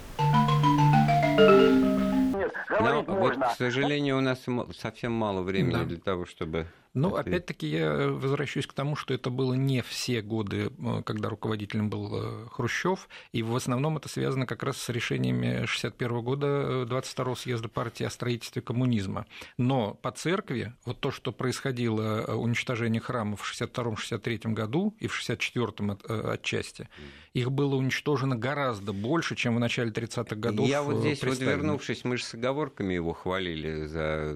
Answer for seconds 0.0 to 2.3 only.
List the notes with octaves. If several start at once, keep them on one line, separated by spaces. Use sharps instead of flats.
D3 A5
A3 B5
D3 C6
D4 B5
D3 A5
A3 G5
D3 F5
D4 E5
G3 A4
C4 G4
A4
C4
G3
G3
C4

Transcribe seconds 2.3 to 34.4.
нет. Говорить Но, можно. Вот, к сожалению, у нас совсем мало времени да. для того, чтобы ну, опять-таки, я возвращаюсь к тому, что это было не все годы, э, когда руководителем был э, Хрущев, и в основном это связано как раз с решениями 61 года 22 э, съезда партии о строительстве коммунизма. Но по церкви, вот то, что происходило, уничтожение храмов в 62-63 году и в 64-м отчасти, их было уничтожено гораздо больше, чем в начале 30-х годов. Я вот здесь, вот вернувшись, мы же с оговорками его хвалили за